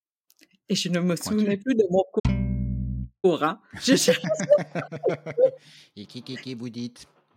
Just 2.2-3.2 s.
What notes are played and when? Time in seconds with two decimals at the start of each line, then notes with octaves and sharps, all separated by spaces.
2.25 B1 G3